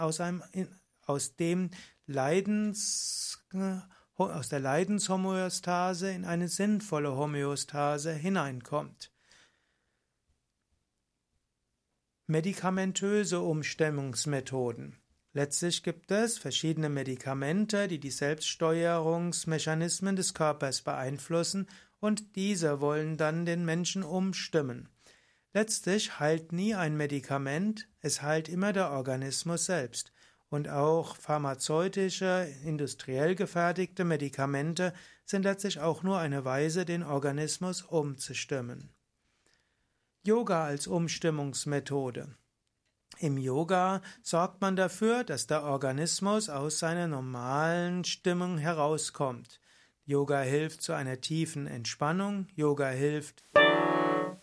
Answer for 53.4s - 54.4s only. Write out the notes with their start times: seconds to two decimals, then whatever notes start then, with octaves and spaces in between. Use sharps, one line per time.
53.56 D3 E3 F#3 D5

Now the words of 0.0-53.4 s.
aus einem, aus dem Leidens, aus der Leidenshomöostase in eine sinnvolle Homöostase hineinkommt. Medikamentöse Umstimmungsmethoden Letztlich gibt es verschiedene Medikamente, die die Selbststeuerungsmechanismen des Körpers beeinflussen und diese wollen dann den Menschen umstimmen. Letztlich heilt nie ein Medikament, es heilt immer der Organismus selbst. Und auch pharmazeutische, industriell gefertigte Medikamente sind letztlich auch nur eine Weise, den Organismus umzustimmen. Yoga als Umstimmungsmethode. Im Yoga sorgt man dafür, dass der Organismus aus seiner normalen Stimmung herauskommt. Yoga hilft zu einer tiefen Entspannung, Yoga hilft